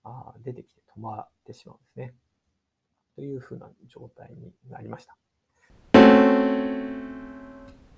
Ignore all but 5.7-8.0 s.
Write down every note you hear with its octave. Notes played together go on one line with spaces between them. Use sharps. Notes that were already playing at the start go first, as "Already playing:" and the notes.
A3 C4 C#4 F#4